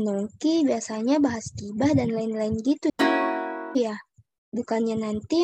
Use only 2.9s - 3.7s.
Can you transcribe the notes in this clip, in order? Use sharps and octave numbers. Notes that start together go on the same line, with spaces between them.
A#3 C#4 E4 F#4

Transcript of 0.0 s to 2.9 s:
nongki biasanya bahas gibah dan lain-lain gitu